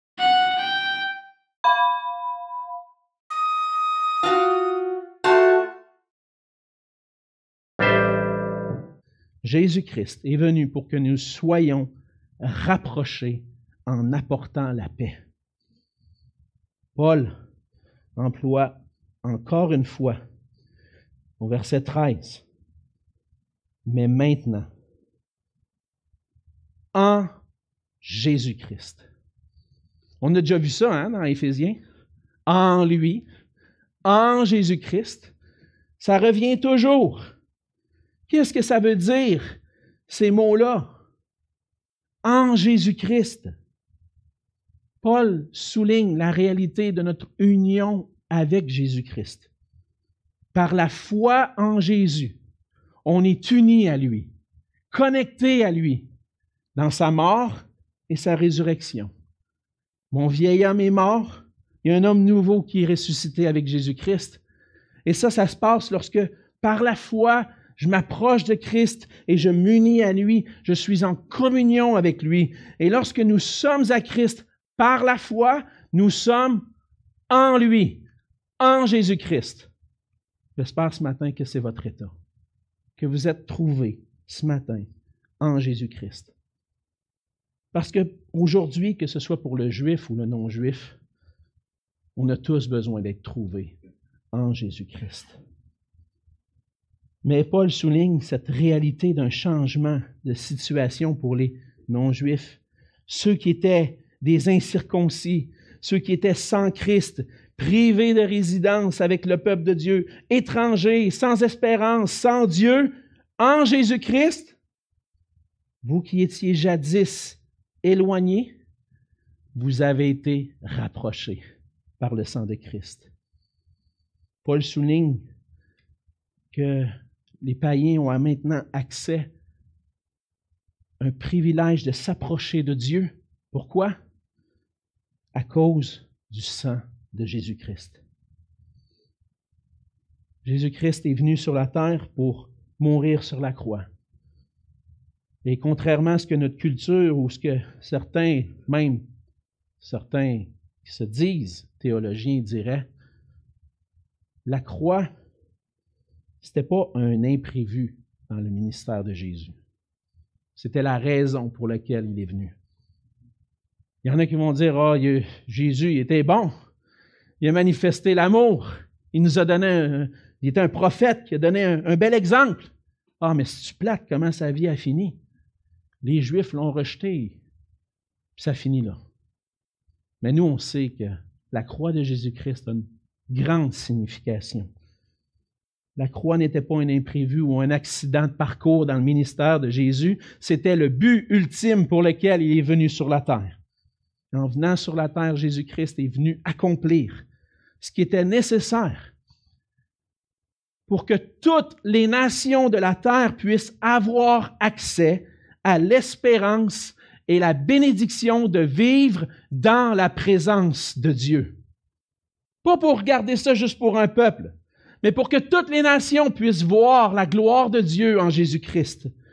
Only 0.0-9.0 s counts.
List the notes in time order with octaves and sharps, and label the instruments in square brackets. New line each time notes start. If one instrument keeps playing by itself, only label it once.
[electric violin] F#5
G5
[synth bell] F5 B5
[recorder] D#6
[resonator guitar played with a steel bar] F4 F#4
[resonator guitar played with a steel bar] A3 F4 F#4 [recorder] A5
[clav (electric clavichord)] A1 G3 D4 G4 C5 E5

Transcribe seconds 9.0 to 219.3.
Jésus-Christ, est venu pour que nous soyons rapprochés en apportant la paix. Paul emploie encore une fois au verset 13 mais maintenant, en Jésus-Christ. On a déjà vu ça hein, dans Éphésiens. En lui, en Jésus-Christ. Ça revient toujours. Qu'est-ce que ça veut dire, ces mots-là? En Jésus-Christ. Paul souligne la réalité de notre union avec Jésus-Christ. Par la foi en Jésus, on est uni à lui, connecté à lui, dans sa mort et sa résurrection. Mon vieil homme est mort, il y a un homme nouveau qui est ressuscité avec Jésus-Christ. Et ça, ça se passe lorsque, par la foi, je m'approche de Christ et je m'unis à lui, je suis en communion avec lui. Et lorsque nous sommes à Christ par la foi, nous sommes en lui, en Jésus-Christ. J'espère ce matin que c'est votre état que vous êtes trouvés ce matin en Jésus-Christ. Parce que aujourd'hui, que ce soit pour le juif ou le non-juif, on a tous besoin d'être trouvés en Jésus-Christ. Mais Paul souligne cette réalité d'un changement de situation pour les non-juifs. Ceux qui étaient des incirconcis, ceux qui étaient sans Christ, privés de résidence avec le peuple de Dieu, étrangers, sans espérance, sans Dieu, en Jésus-Christ, vous qui étiez jadis éloignés, vous avez été rapprochés par le sang de Christ. Paul souligne que les païens ont maintenant accès un privilège de s'approcher de Dieu. Pourquoi? À cause du sang de Jésus-Christ. Jésus-Christ est venu sur la terre pour mourir sur la croix. Et contrairement à ce que notre culture ou ce que certains, même certains qui se disent théologiens diraient, la croix, c'était pas un imprévu dans le ministère de Jésus. C'était la raison pour laquelle il est venu. Il y en a qui vont dire, ah, oh, Jésus, il était bon il a manifesté l'amour. Il nous a donné un, il était un prophète qui a donné un, bel exemple. Ah, mais si tu plaques comment sa vie a fini? Les Juifs l'ont rejeté. Puis ça finit là. Mais nous, on sait que la croix de Jésus-Christ a une grande signification. La croix n'était pas un imprévu ou un accident de parcours dans le ministère de Jésus, c'était le but ultime pour lequel il est venu sur la terre. En venant sur la terre, Jésus-Christ est venu accomplir ce qui était nécessaire pour que toutes les nations de la terre puissent avoir accès à l'espérance et la bénédiction de vivre dans la présence de Dieu. Pas pour garder ça juste pour un peuple, mais pour que toutes les nations puissent voir la gloire de Dieu en Jésus-Christ,